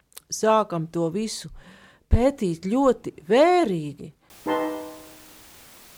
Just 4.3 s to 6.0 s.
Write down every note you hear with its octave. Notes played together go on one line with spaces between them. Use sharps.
D#4 G4 B4 A5 A#5 C6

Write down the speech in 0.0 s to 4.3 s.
sākam to visu pētīt ļoti vērīgi